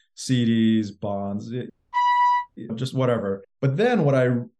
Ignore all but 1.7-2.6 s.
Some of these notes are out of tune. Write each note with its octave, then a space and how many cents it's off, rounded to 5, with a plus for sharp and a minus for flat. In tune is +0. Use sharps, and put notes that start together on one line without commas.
B5 -15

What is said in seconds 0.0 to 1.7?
CDs, bonds,